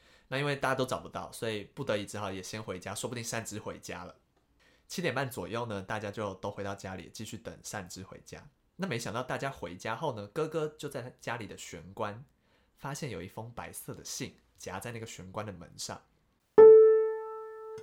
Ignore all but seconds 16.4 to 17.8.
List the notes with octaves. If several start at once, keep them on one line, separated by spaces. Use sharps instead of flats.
A4